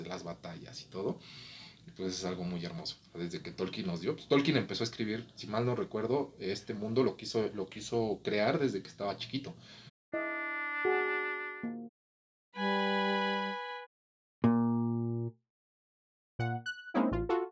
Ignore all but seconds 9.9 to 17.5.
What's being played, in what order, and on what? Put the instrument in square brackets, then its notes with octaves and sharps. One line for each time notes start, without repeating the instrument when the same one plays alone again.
[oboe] D4 [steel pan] E4 D#5
[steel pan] F#4 G#4
A#3
[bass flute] G3 [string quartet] B4 G#5 B5
[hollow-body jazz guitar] A#2
[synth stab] A#2 F#5
F#6
G#3 A#3 C4 C#4 D#4 E4
A1 F4
F4 F#4 A4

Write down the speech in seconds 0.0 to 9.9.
de las batallas y todo. Pues es algo muy hermoso. Desde que Tolkien nos dio, pues, Tolkien empezó a escribir, si mal no recuerdo, este mundo lo quiso, lo quiso crear desde que estaba chiquito.